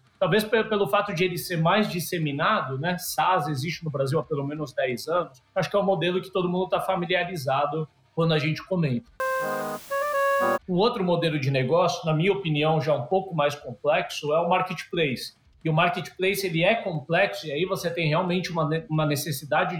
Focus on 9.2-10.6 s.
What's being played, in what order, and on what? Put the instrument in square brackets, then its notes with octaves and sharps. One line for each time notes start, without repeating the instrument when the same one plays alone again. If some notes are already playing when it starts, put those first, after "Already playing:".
Already playing: [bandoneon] C5
D#3 G#3 B3
C#5
D5
C#5
A#2 G3 B3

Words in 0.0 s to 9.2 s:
talvez pelo fato de ele ser mais disseminado, né? SaaS existe no Brasil há pelo menos 10 anos, acho que é um modelo que todo mundo está familiarizado quando a gente comenta.